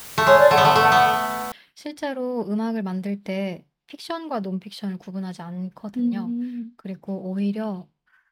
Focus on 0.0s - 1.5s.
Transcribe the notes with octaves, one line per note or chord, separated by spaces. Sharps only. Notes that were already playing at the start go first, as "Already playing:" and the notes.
A3
G#3 C#5
D5
A3 F#5
B3
A3 A5
A3 F#5
B3 F#5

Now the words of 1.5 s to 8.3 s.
실제로 음악을 만들 때 픽션과 논픽션을 구분하지 않거든요. 음. 그리고 오히려